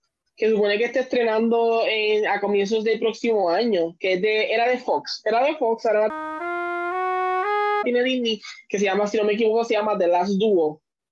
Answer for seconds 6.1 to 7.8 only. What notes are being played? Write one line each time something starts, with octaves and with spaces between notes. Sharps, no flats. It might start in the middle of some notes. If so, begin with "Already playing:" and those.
Already playing: D#4
F4
F#4
G#4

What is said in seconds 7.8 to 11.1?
tiene Disney, que se llama, si no me equivoco, se llama The Last Duo.